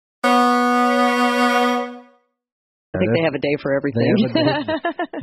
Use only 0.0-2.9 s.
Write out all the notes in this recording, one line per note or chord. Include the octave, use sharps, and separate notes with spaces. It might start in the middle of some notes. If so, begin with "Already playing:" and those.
B3 C#5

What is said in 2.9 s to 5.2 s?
I think they have a day for everything. They have a day,